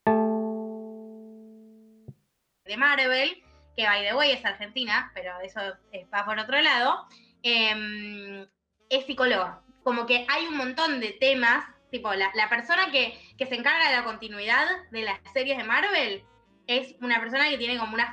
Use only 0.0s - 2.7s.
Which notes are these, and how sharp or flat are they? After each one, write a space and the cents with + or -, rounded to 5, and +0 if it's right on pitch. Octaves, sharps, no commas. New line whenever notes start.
A3 +0 G4 +30 A5 -15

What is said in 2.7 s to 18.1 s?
de Marvel, que by the way es argentina, pero eso va por otro lado, eh, es psicóloga. Como que hay un montón de temas, tipo, la, la persona que, que se encarga de la continuidad de las series de Marvel es una persona que tiene como una